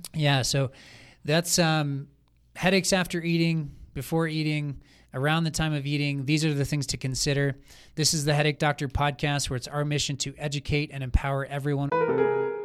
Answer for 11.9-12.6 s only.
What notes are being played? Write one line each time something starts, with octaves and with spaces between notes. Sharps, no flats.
E3 B4
A#4
C3 A4
G#4 A#4
C3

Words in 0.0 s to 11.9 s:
Yeah, so that's um, headaches after eating, before eating, around the time of eating. These are the things to consider. This is the Headache Doctor podcast, where it's our mission to educate and empower everyone